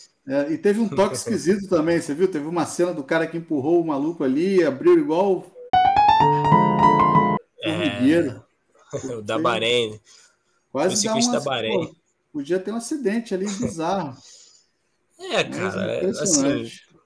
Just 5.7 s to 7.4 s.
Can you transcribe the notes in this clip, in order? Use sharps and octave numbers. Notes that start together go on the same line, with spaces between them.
F#5
G5
G#5
A5
D3 A#5
A#5
F3 G#3 B5
A#5
D3 B5
C6
F3 G#3 B5